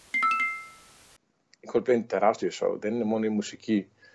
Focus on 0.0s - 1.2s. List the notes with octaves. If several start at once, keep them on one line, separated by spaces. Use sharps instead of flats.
C7
E6
E7
C7